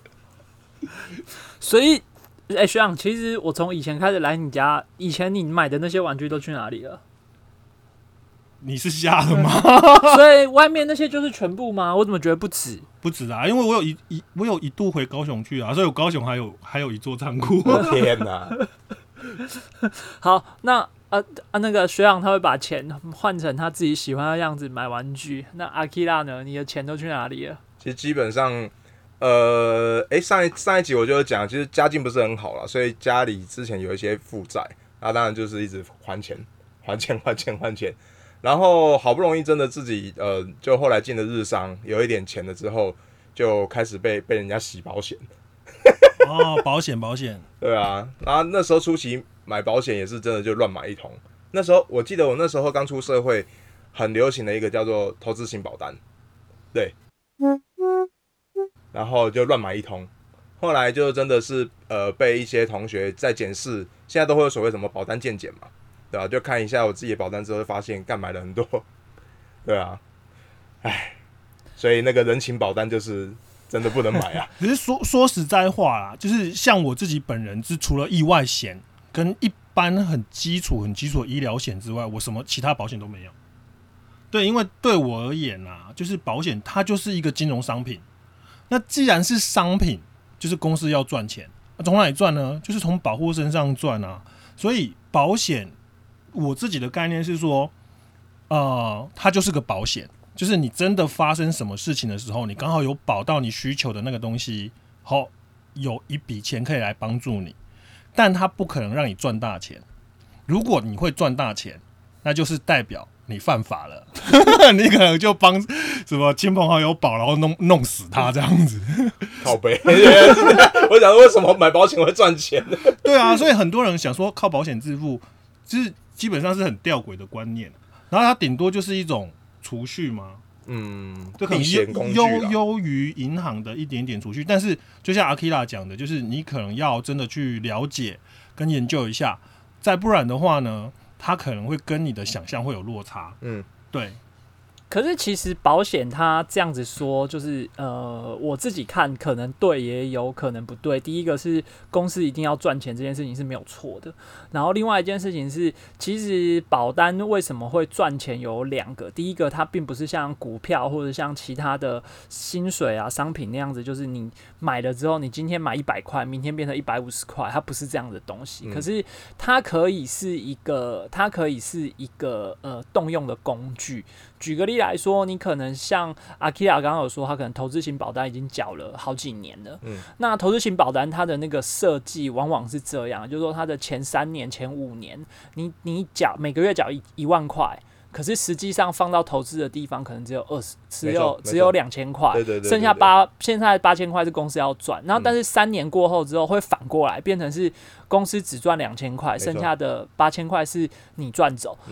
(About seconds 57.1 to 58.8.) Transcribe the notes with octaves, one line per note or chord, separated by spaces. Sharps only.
C#4
F#4
G4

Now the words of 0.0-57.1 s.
所以，哎，学长，其实我从以前开始来你家，以前你买的那些玩具都去哪里了？你是瞎了吗？所以外面那些就是全部吗？我怎么觉得不止？不止啊，因为我有一一我有一度回高雄去啊，所以我高雄还有还有一座仓库。天哪！好，那。啊啊！那个学长他会把钱换成他自己喜欢的样子买玩具。那阿基拉呢？你的钱都去哪里了？其实基本上，呃，哎，上一上一集我就讲，其实家境不是很好了，所以家里之前有一些负债，那当然就是一直还钱、还钱、 还钱、还钱。然后好不容易真的自己呃，就后来进了日商，有一点钱了之后，就开始被被人家洗保险。哦，保险保险，对啊。然后那时候初期。买保险也是真的就乱买一通。那时候我记得我那时候刚出社会，很流行的一个叫做投资型保单，对，